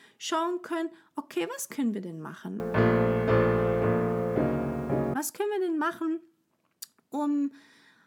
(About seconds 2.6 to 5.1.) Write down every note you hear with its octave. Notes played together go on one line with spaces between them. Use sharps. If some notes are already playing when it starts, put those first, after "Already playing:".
Already playing: A#1 A#2 F3 A3
A#1 A#2 F3 A3
A#1 A#2 F3 A3
A#1 A#2 F3 A3
D2 C#3 F#3 A#3 D#4
C#3 F#3 A#3 D#4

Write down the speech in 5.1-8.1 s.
Was können wir denn machen, um,